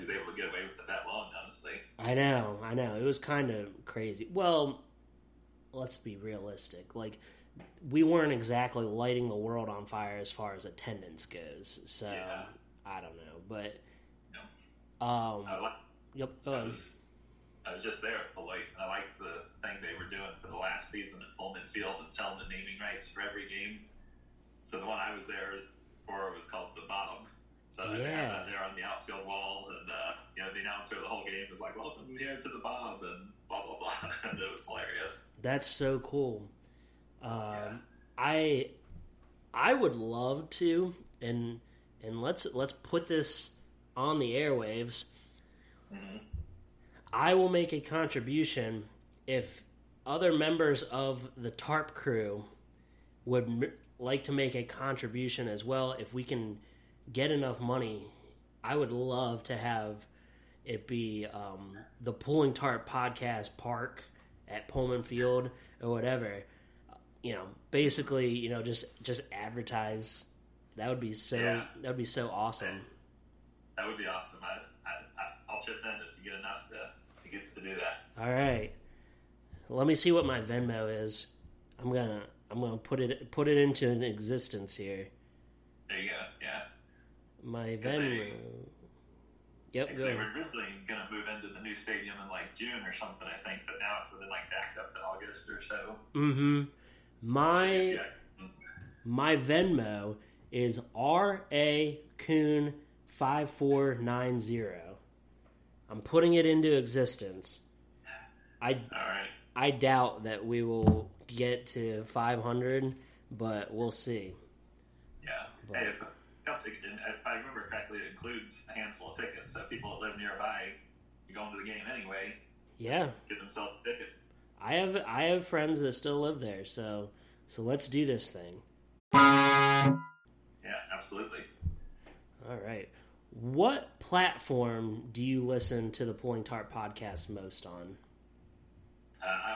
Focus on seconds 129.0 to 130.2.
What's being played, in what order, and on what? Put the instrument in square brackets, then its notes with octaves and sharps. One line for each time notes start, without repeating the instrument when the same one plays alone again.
[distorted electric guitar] C#3 [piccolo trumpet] G#4 [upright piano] B5 D#6 F6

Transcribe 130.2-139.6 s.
Yeah, absolutely. All right. What platform do you listen to the Pulling Tarp podcast most on? Uh, I